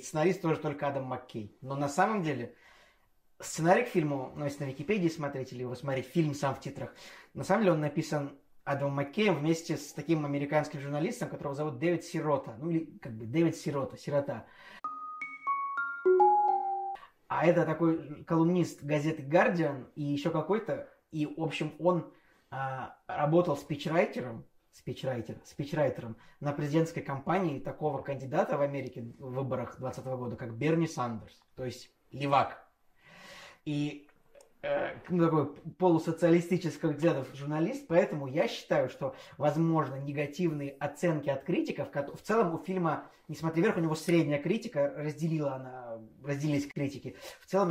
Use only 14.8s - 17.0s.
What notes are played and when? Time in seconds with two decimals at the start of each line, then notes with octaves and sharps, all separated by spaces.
14.84 D#6
15.21 C#7
15.47 C#6
15.77 F6
16.05 F#4
16.20 G#5
16.48 G5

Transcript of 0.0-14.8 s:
сценарист тоже только Адам Маккей. Но на самом деле сценарий к фильму, ну если на Википедии смотреть или его смотреть, фильм сам в титрах, на самом деле он написан Адамом Маккеем вместе с таким американским журналистом, которого зовут Дэвид Сирота. Ну или как бы Дэвид Сирота, Сирота.